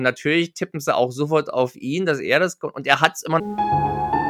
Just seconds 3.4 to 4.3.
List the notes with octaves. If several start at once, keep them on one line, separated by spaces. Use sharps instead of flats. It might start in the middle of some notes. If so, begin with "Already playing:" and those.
Already playing: G#3
G#5
D2
G#5
D3 A5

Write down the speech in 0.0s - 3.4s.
natürlich tippen sie auch sofort auf ihn, dass er das, und er hat es immer